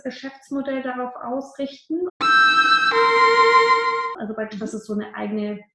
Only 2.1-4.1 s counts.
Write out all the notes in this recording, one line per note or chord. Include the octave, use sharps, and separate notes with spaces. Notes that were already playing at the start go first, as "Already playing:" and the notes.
E6 G6
A#4 C6